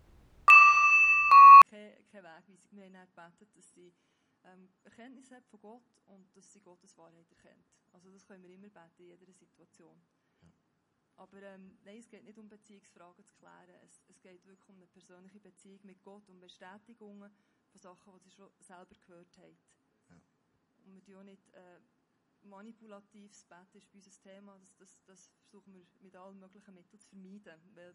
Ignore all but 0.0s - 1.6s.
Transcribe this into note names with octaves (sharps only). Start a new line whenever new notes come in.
D6 E7
C#6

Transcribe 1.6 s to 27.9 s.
keine, keine Wegweisung. Wir haben dann gebetet, dass sie ähm, Erkenntnis hat von Gott und dass sie Gottes Wahrheit erkennt. Also das können wir immer beten in jeder Situation. Aber ähm, nein, es geht nicht um Beziehungsfragen zu klären. Es, es geht wirklich um eine persönliche Beziehung mit Gott, um Bestätigungen von Sachen, die sie schon selber gehört haben. Ja. Und wir tun auch nicht äh, manipulatives Beten ist bei uns ein Thema. Das, das, das versuchen wir mit allen möglichen Mitteln zu vermeiden, weil